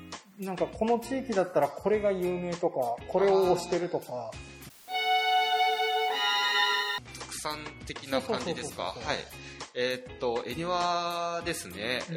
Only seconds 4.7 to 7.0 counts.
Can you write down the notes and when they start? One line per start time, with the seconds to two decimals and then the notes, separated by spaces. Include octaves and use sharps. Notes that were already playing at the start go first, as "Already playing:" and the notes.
4.92 A4 F#5
6.11 G#4 B5 F6 A#6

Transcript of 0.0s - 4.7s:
なんかこの地域だったらこれが有名とか、これを推してるとか、